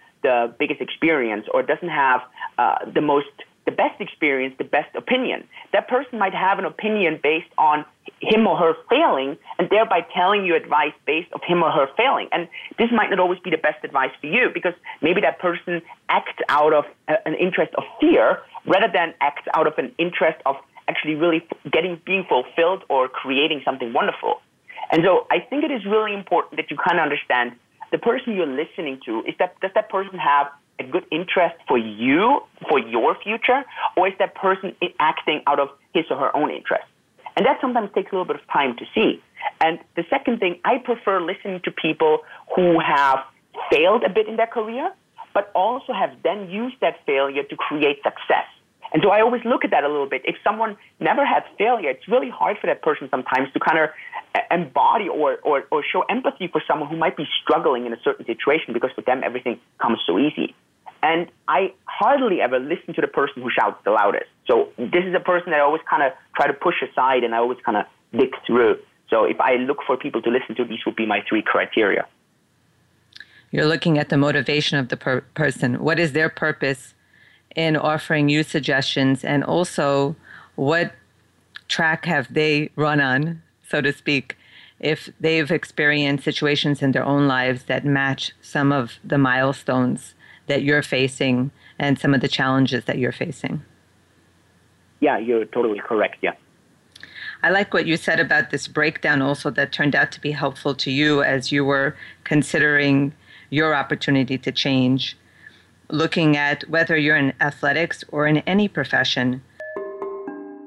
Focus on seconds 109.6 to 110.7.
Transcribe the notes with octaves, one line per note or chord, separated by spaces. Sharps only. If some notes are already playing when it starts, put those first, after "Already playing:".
Already playing: D#5
G4
G4
D4